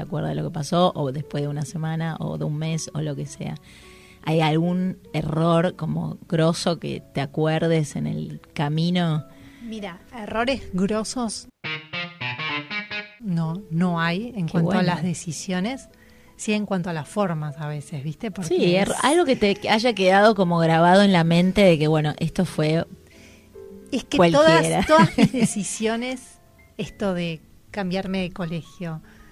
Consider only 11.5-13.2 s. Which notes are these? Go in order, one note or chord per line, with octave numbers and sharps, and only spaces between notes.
D#3
F3
B2
D#3
D3
G#3
G#3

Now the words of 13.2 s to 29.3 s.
no, no hay en cuanto a las decisiones, sí en cuanto a las formas a veces, ¿viste? Porque sí, algo que te haya quedado como grabado en la mente de que, bueno, esto fue... Es que todas, todas mis decisiones, esto de cambiarme de colegio,